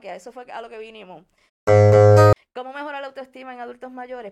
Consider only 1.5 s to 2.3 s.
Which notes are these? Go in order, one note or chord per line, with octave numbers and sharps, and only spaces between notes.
G#2
G#2
D#4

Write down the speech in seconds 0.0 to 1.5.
Que a eso fue a lo que vinimos.